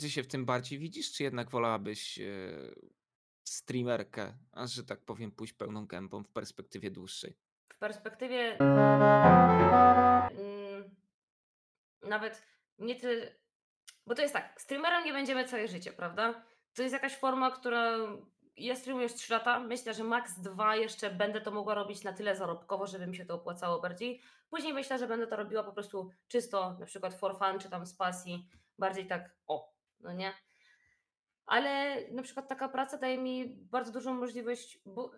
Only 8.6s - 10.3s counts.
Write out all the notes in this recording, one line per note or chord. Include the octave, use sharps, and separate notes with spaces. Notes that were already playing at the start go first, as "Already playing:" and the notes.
Already playing: C#3 C#4
G#3
G#3
F2 F3 B3
A4
F#2 F#3
B3
B3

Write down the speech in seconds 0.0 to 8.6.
ty się w tym bardziej widzisz, czy jednak wolałabyś e, streamerkę, a że tak powiem, pójść pełną gębą w perspektywie dłuższej? W perspektywie